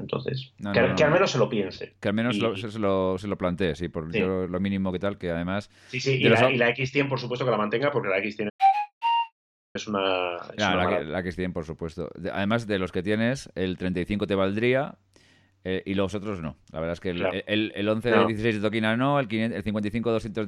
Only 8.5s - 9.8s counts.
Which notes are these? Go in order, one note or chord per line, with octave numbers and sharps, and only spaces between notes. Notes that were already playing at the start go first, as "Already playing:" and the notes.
G5
G#5
A#5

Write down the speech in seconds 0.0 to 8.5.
Entonces, que, al menos se lo piense. Que al menos se, lo, se lo plantee, sí, por lo mínimo que tal, que además. Sí, sí, y la, y la, X100, por supuesto, que la mantenga, porque la X100